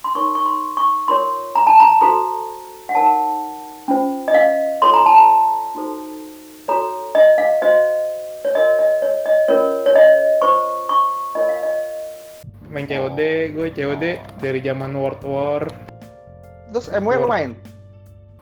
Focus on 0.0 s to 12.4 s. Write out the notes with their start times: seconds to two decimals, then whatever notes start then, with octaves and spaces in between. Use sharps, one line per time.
0.04 C6
0.15 D#4 A#4 C#5 C#6
0.35 C#6
0.46 C6
0.77 C#6
1.08 F4 A#4 C#5 C6
1.55 A#5
1.67 A5
1.80 A#5
2.01 F#4 A4 C5 A#5
2.89 F#5
2.94 D#4 A#4 C#5 A5
3.88 C#4 F4 C5
4.28 D#5
4.34 F5
4.82 F4 A4 C#5 C6
4.94 A#5
5.06 A5
5.18 A#5
5.75 D#4 F#4 A4 C5
6.68 F#4 A4 C#5 A#5
7.15 D#5
7.38 F5
7.62 F#4 C5 D#5
8.45 C#5
8.55 F#4 A#4 C#5 D#5
8.79 D#5
9.02 C#5
9.26 D#5
9.48 C#4 F4 A#4 C#5
9.86 C#5
9.96 D#5
10.42 F4 C5 C#6
10.89 C#6
11.35 F4 A#4 C#5 D#5
11.49 F5
11.63 D#5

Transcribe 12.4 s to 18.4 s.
main COD, gue COD dari zaman World War, Terus MW lu main?